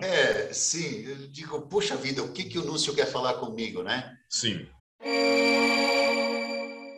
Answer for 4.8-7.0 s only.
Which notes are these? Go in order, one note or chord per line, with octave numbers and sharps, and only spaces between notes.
A#3 C#4 D7